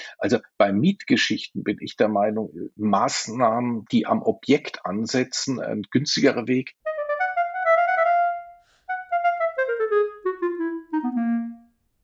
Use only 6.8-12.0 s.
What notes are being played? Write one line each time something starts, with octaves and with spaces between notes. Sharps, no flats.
D#5
D5
D5
F#5
F5
F#5
E5
F5
F#5
E5
F5
F#5
F5
F5
E5
C5
A#4
A4
G#4
F#4
F4
E4
D#4
B3
A#3